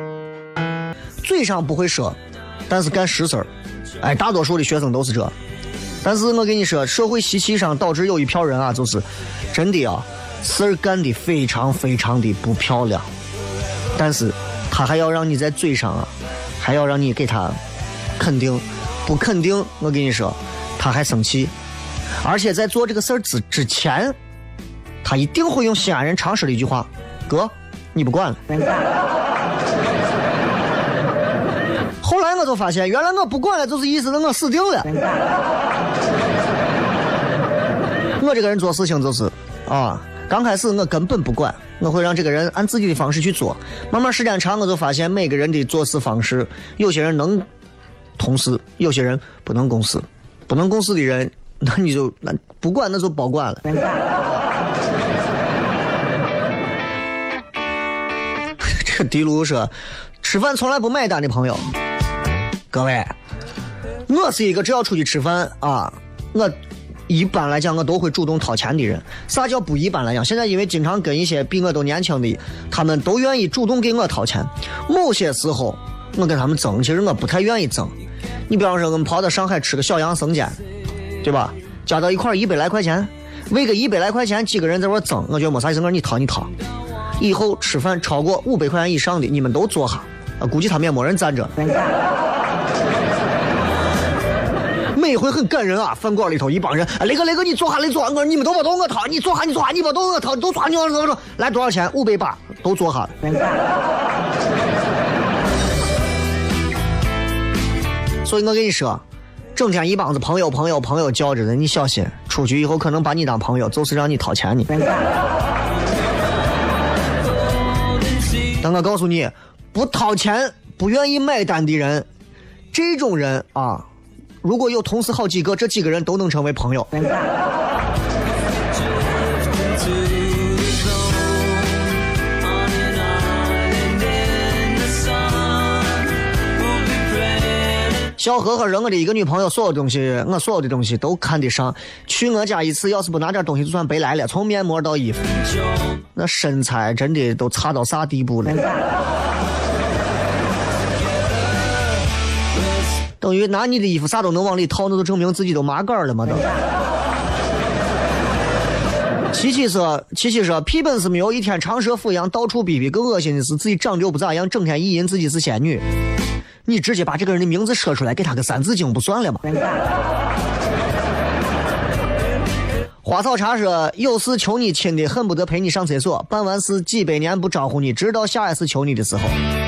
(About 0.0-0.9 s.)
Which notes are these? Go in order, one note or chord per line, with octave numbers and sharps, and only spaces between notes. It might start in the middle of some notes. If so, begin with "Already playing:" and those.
Already playing: D#3
E3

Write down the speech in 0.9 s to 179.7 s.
嘴上不会说，但是干实事儿。哎，大多数的学生都是这。但是我跟你说，社会习气上导致有一票人啊，就是真的啊。事儿干的非常非常的不漂亮，但是他还要让你在嘴上啊，还要让你给他肯定，不肯定，我跟你说，他还生气，而且在做这个事儿之之前，他一定会用西安人常说的一句话：“哥，你不管了。”后来我就发现，原来我不管了，就是意思是我死定了。我这个人做事情就是啊。刚开始我根本不管，我会让这个人按自己的方式去做。慢慢时间长，我就发现每个人的做事方式，有些人能同事，有些人不能共事。不能共事的人，那你就那不管，那就保管了。这迪卢说，吃饭从来不买单的朋友，各位，我是一个只要出去吃饭啊，我。一般来讲，我都会主动掏钱的人。啥叫不一般来讲？现在因为经常跟一些比我都年轻的，他们都愿意主动给我掏钱。某些时候，我跟他们争，其实我不太愿意争。你比方说，我们跑到上海吃个小杨生煎，对吧？加到一块一百来块钱，为个一百来块钱，几个人在那争，我觉得没啥意思。我说你掏，你掏。以后吃饭超过五百块钱以上的，你们都坐下。啊，估计他们也没人站着。每回很感人啊！饭馆里头一帮人，啊，雷哥雷哥，你坐下来坐，我说你们都把动我掏，你坐下你坐下，你把动我掏，都坐，你往，来多少钱？五百八，都坐下。所以我跟你说，整天一帮子朋友朋友朋友叫着的，你小心，出去以后可能把你当朋友，就是让你掏钱呢。但我告诉你，不掏钱、不愿意买单的人，这种人啊，如果有同时好几个，这几个人都能成为朋友。小何和扔我的一个女朋友，所有东西，我所有的东西都看得上。去我家一次，要是不拿点东西，就算白来了。从面膜到衣服，那身材真的都差到啥地步了？等于拿你的衣服啥都能往里套，那就证明自己都麻杆了嘛都。琪琪说：“琪琪说，屁本事没有，一天长舌妇一样到处逼逼，更恶心的是自己长得又不咋样，整天意淫自己是仙女。你直接把这个人的名字说出来，给他个三字经不算了吗？”花草茶说：“有事求你亲的，恨不得陪你上厕所，办完事几百年不招呼你，直到下一次求你的时候。”